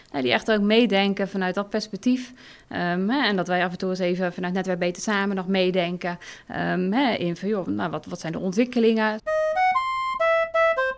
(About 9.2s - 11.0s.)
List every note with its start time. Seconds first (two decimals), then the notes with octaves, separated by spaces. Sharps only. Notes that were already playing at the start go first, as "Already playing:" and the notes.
9.27 D#5
9.56 F#5
9.75 C6
10.20 E5
10.55 E5
10.77 C5